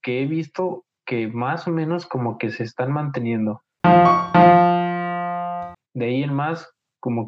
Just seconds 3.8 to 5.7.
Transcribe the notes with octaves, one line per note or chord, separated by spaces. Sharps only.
F3
C#6
F3